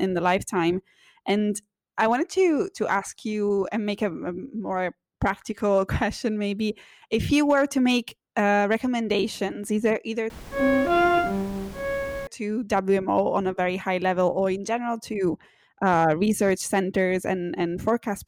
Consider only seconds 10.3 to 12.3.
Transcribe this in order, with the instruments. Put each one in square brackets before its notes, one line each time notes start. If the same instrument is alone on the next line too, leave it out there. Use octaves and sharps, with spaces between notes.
[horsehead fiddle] C4 C#5
F4 F5
G3
C#5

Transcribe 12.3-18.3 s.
to WMO on a very high level or in general to uh, research centers and and forecast